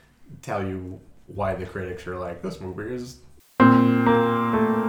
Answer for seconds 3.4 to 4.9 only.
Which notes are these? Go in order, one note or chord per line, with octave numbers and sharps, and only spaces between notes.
A#2 C4
A#3
A3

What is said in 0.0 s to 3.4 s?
tell you why the critics are like this movie is